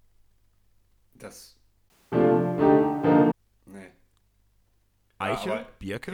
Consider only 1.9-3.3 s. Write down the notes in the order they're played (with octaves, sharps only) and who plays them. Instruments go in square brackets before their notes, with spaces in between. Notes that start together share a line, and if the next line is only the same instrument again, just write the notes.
[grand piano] C3 F3 A3 D4 F4
D3 A3 D#4 G4
D3 F3 A#3 D#4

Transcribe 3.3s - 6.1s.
Nee. Eichel, aber- Birke?